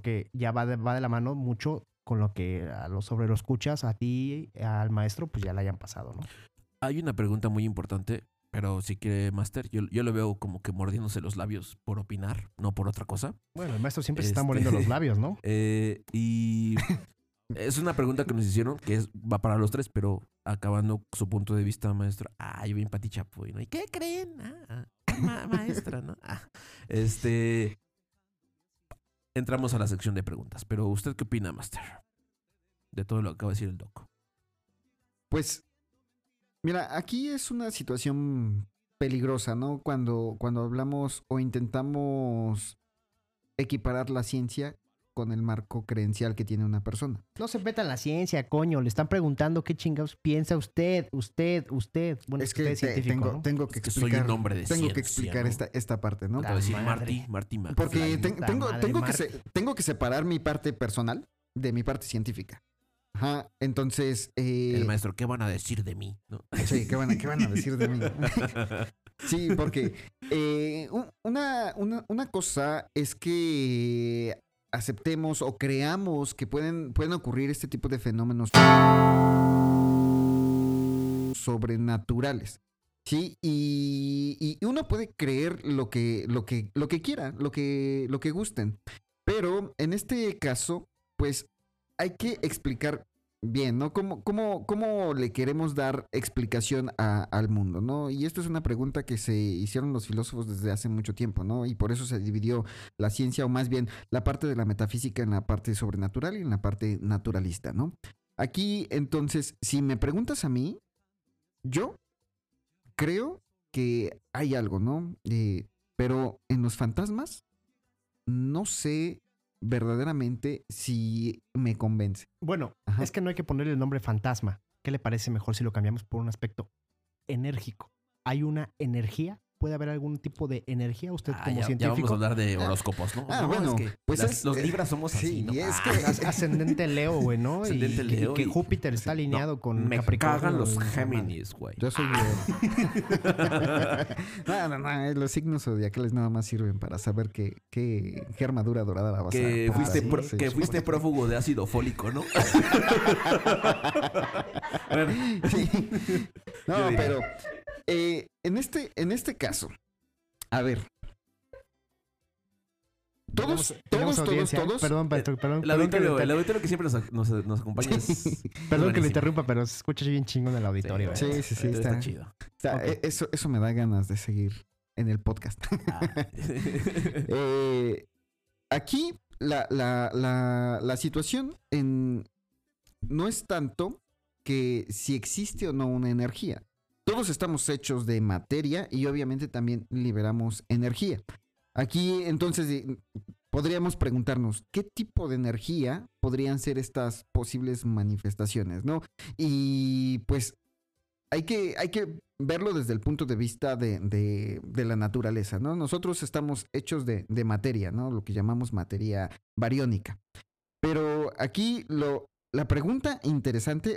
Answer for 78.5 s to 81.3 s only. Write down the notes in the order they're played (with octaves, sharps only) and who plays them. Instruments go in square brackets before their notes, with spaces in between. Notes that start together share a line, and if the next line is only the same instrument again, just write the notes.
[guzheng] F2 C3 A4 C#5